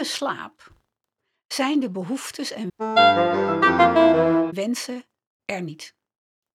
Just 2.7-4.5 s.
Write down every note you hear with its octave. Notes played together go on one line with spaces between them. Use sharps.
A3
G2 F5
F3
G2
E3 E5
F2 G4
A#3 F4
F2 E4
E3